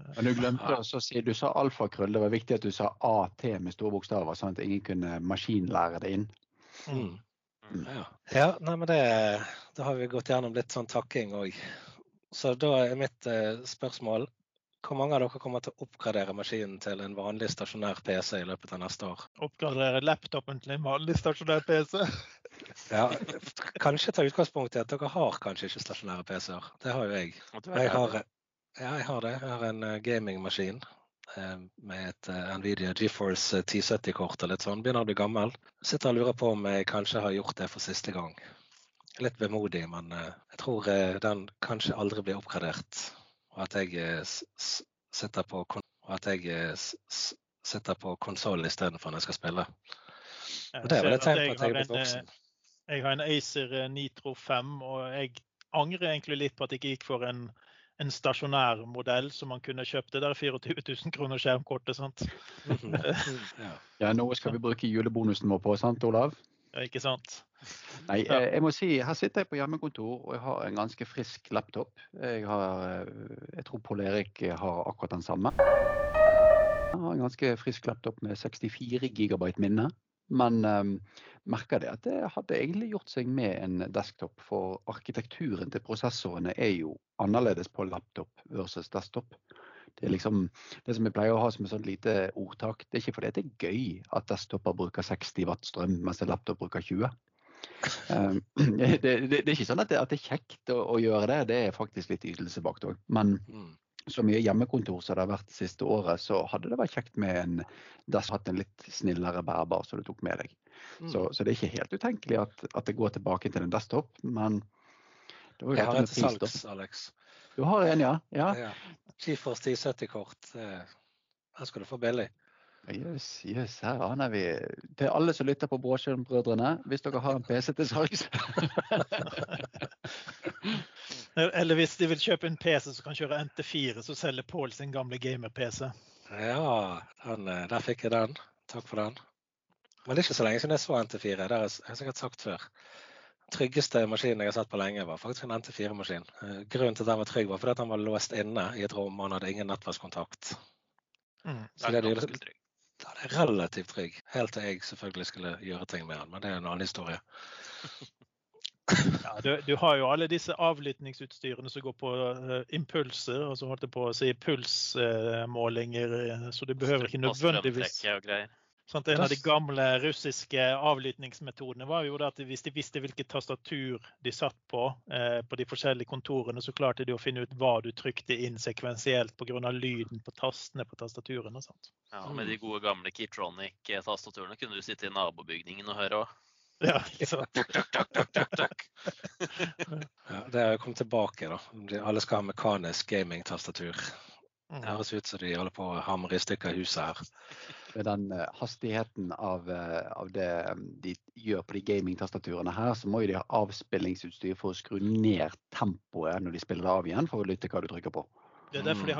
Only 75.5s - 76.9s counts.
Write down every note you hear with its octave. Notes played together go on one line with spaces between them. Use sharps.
C#5
D5
D#5
E5
D#5
D5